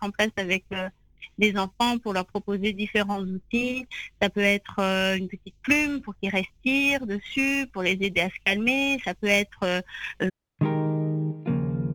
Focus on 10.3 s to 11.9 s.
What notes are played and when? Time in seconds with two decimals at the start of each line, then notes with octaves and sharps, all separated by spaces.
10.61 D#3 G#3 D#4 G4 A#4
11.46 D#2 C#3 F3 A#3 F4